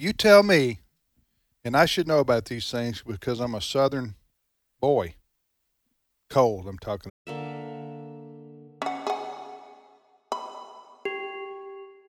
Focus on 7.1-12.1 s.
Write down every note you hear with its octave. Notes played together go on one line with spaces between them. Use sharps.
D3 A#3 E5
C#4 F#5
G#4 F#5
B5
G4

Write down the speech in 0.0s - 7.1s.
you tell me, and I should know about these things because I'm a Southern boy. Cold, I'm talking